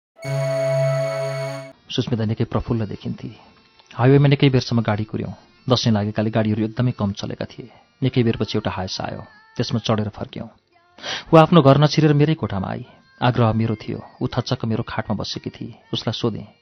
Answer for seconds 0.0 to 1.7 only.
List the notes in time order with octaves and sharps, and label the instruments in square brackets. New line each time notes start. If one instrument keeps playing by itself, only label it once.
[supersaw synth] C#3 C#7 [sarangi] E5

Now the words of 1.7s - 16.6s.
सुस्मिता निकै प्रफुल्ल देखिन्थे। हाइवेमा निकै बेरसम्म गाडी कुर्यौँ। दसैँ लागेकाले गाडीहरू एकदमै कम चलेका थिए। निकै बेरपछि एउटा हायस आयो। त्यसमा चढेर फर्क्यौँ। ऊ आफ्नो घर नछिरेर मेरै कोठामा आई। आग्रह मेरो थियो। ऊ थच्चक्क मेरो खाटमा बसेकी थिए। उसलाई सोधेँ